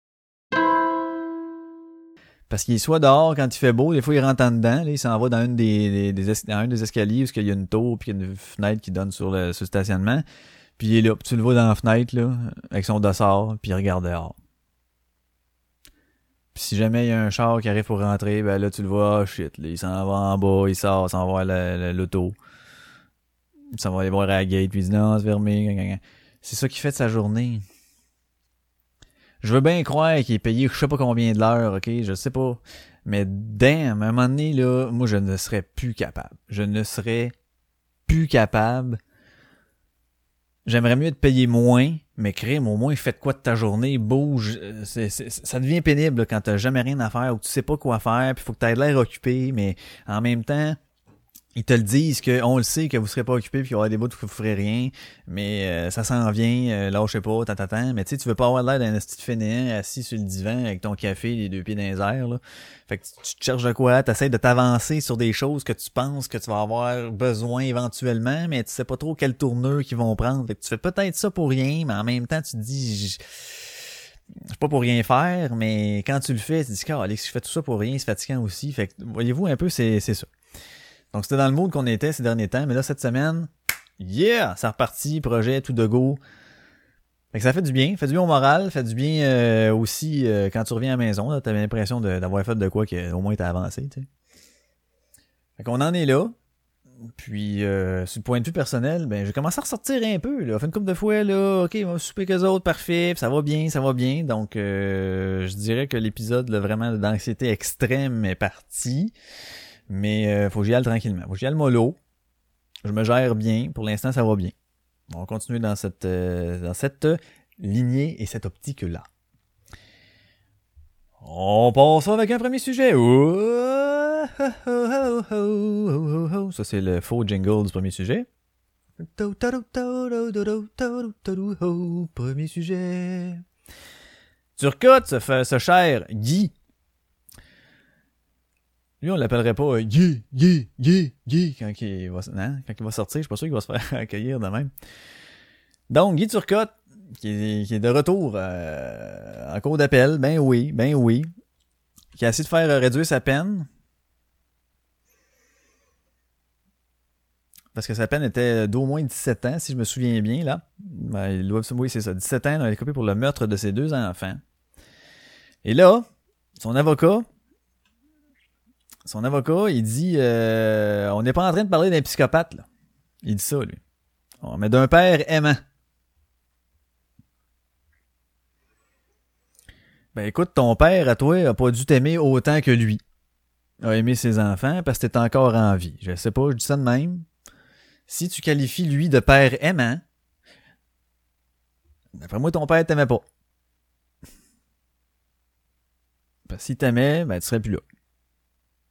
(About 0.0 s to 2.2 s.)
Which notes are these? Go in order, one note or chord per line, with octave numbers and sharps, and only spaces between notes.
E4 C5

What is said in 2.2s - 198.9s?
Parce qu'il est soit dehors quand il fait beau, des fois il rentre en dedans, là, il s'en va dans une des, des, escaliers où il y a une tour puis il y a une fenêtre qui donne sur le, sur stationnement. Puis il est là, puis tu le vois dans la fenêtre là, avec son dossard, puis il regarde dehors. Puis si jamais il y a un char qui arrive pour rentrer, ben là tu le vois, ah shit, là, il s'en va en bas, il sort, il s'en va la- l'auto. Il s'en va aller voir à la gate, puis il dit non, c'est fermé. C'est ça qui fait de sa journée. Je veux bien croire qu'il est payé je sais pas combien de l'heure, ok, je sais pas. Mais damn, à un moment donné, là, moi je ne serais plus capable. Je ne serais plus capable. J'aimerais mieux être payé moins, mais crime, au moins faites quoi de ta journée, bouge. Euh, c'est- ça devient pénible quand t'as jamais rien à faire ou tu sais pas quoi faire, puis faut que t'aies l'air occupé, mais en même temps, ils te le disent que on le sait que vous serez pas occupé puis qu'il y aura des bouts où vous ferez rien, mais euh, ça s'en vient, euh, lâchez pas, t'attends, mais tu sais, tu veux pas avoir l'air d'un petit fainéant assis sur le divan avec ton café, les deux pieds dans les là. Fait que tu, te cherches de quoi, t'essaies de t'avancer sur des choses que tu penses que tu vas avoir besoin éventuellement, mais tu sais pas trop quelle tournure qu'ils vont prendre. Fait que tu fais peut-être ça pour rien, mais en même temps, tu te dis, j- c'est pas pour rien faire, mais quand tu le fais, tu te dis, ah, Alex, je fais tout ça pour rien, c'est fatigant aussi. Fait que, voyez-vous un peu, c'est, c'est ça. Donc, c'était dans le mood qu'on était ces derniers temps, mais là, cette semaine, yeah, ça reparti, projet, tout de go. Fait que ça fait du bien, fait du bien au moral, fait du bien euh, aussi euh, quand tu reviens à la maison, t'avais l'impression d'avoir fait de quoi que au moins t'as avancé, tu sais. Fait qu'on en est là. Puis, euh, sur le point de vue personnel, ben, j'ai commencé à ressortir un peu, là. Fait une couple de fois, là, ok, on va souper qu'eux autres, parfait, puis ça va bien, ça va bien. Donc, euh, je dirais que l'épisode, vraiment, d'anxiété extrême est parti. Mais, euh, faut que j'y aille tranquillement. Faut que j'y aille mollo. Je me gère bien. Pour l'instant, ça va bien. On va continuer dans cette, euh, dans cette lignée et cette optique-là. On passe avec un premier sujet. Ça, c'est le faux jingle du premier sujet. Premier sujet. Turcotte ce, fa- ce cher Guy. Lui, on l'appellerait pas euh, Guy, Guy, Guy, Guy quand il va, hein, quand il va sortir. Je suis pas sûr qu'il va se faire accueillir de même. Donc, Guy Turcotte, qui est, qui est de retour euh, en cours d'appel, ben oui, ben oui, qui a essayé de faire euh, réduire sa peine. Parce que sa peine était d'au moins 17 ans, si je me souviens bien, là. Ben, oui, c'est ça, 17 ans, il a coupé pour le meurtre de ses deux enfants. Et là, son avocat, son avocat, il dit, euh, on n'est pas en train de parler d'un psychopathe, là. Il dit ça, lui. On mais d'un père aimant. Ben écoute, ton père, à toi, a pas dû t'aimer autant que lui. A aimé ses enfants parce que t'es encore en vie. Je sais pas, je dis ça de même. Si tu qualifies lui de père aimant, d'après moi, ton père t'aimait pas. Parce s'il t'aimait, ben tu serais plus là.